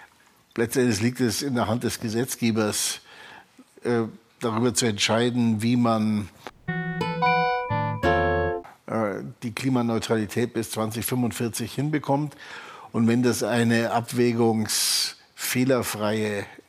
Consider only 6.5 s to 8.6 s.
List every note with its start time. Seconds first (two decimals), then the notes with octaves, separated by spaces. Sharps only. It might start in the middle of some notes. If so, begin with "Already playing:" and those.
6.68 E3 F3 F#4
7.01 A4 B4
7.22 F#5 B5 D7
7.70 A2 D#3 D4
8.03 E2 D#3 B3 C4 F4 A4 C#5